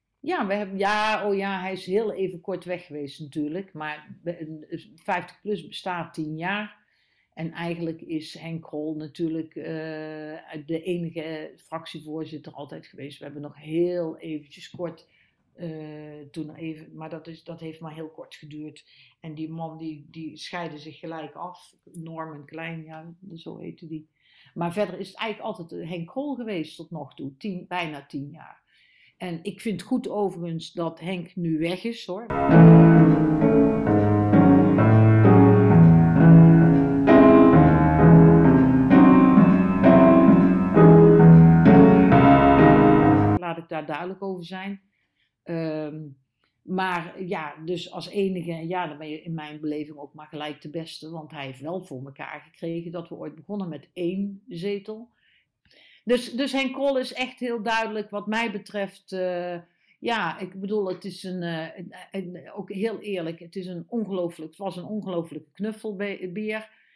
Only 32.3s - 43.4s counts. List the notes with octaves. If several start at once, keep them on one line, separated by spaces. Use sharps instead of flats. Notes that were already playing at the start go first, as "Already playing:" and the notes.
Already playing: C#2
C#3 E3 A3 C#4
D#3
A3 C#4
G#2
D#3 F#3 C#4
A2
F#3 C#4 G#4
E2
C#3 E3
C#3
G#3 C4 E4
D#2
C#3 E3 G#3
C3
F#3 C4 D#4 F#4
F#2
C#3 F#3 C4 E4
F#2
E3 G#3 D#4 G#4
E2
C#3 F#3 A3
C#2
C3 D#3 G#3
G#2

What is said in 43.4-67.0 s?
Laat ik daar duidelijk over zijn. Ehm, maar ja, dus als enige, ja, dan ben je in mijn beleving ook maar gelijk de beste. Want hij heeft wel voor elkaar gekregen dat we ooit begonnen met één zetel. Dus, dus Henk Krol is echt heel duidelijk wat mij betreft. eh, ja, ik bedoel, het is een, eh, een- ook heel eerlijk, het, is een ongelooflijk, het was een ongelooflijke knuffelbeer.